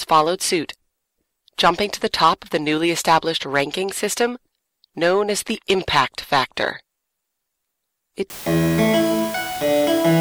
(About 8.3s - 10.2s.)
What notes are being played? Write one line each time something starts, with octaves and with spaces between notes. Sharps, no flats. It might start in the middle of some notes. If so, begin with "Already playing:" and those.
E2
A3
E4
F#5
D3
E4
E3